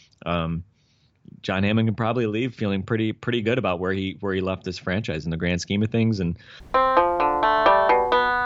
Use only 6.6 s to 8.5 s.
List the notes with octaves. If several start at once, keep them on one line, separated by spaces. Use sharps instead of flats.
C4
F3
D3
A3
G3
B2
B3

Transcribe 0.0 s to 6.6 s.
Um, John Hammond can probably leave feeling pretty pretty good about where he where he left this franchise in the grand scheme of things, and